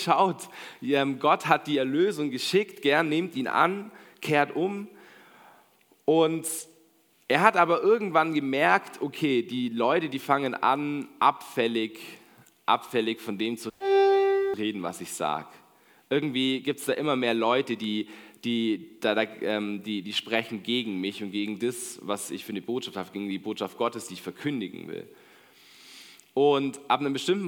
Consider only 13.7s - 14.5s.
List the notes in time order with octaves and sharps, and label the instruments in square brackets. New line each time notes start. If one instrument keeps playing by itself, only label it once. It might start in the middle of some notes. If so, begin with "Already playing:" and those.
[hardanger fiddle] G4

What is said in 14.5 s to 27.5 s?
reden, was ich sage. Irgendwie gibt es da immer mehr Leute, die, die, da, da, ähm, die, die sprechen gegen mich und gegen das, was ich für eine Botschaft habe, gegen die Botschaft Gottes, die ich verkündigen will. Und ab einem bestimmten